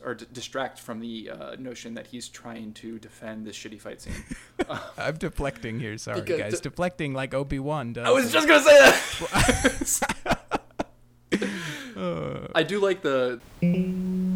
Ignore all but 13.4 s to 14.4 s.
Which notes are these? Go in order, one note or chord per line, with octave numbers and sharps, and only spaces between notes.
F3
F#3